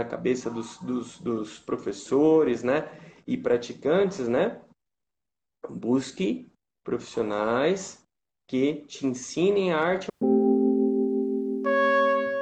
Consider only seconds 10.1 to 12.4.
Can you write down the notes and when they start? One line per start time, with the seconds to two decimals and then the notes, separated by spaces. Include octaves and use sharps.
10.21 A3 C4 G4
11.66 C#5